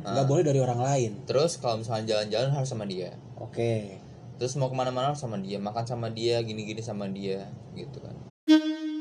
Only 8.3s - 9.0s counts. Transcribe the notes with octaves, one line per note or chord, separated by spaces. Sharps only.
D#4